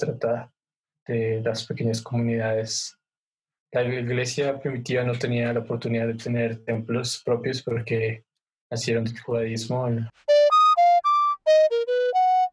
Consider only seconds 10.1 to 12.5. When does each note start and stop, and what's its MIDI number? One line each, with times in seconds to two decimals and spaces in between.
10.28 10.50 74
10.51 10.73 87
10.77 10.98 77
11.04 11.32 86
11.47 11.66 75
11.71 11.83 70
11.87 12.13 71
12.14 12.44 78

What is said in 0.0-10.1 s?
trata de las pequeñas comunidades. La iglesia primitiva no tenía la oportunidad de tener templos propios porque nacieron del judaísmo,